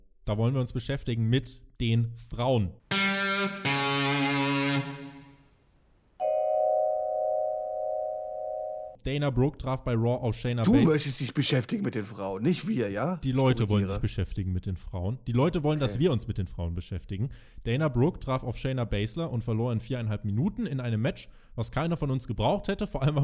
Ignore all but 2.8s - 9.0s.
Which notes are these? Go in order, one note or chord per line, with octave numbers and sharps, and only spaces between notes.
G3
C#3
C5 C#5 D#5 F#5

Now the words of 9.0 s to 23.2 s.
Dana Brooke traf bei Raw auf Shayna Du Baszler. möchtest dich beschäftigen mit den Frauen, nicht wir, ja? Die Leute wollen sich beschäftigen mit den Frauen. Die Leute wollen, okay. dass wir uns mit den Frauen beschäftigen. Dana Brooke traf auf Shayna Baszler und verlor in viereinhalb Minuten in einem Match, was keiner von uns gebraucht hätte. Vor allem, weil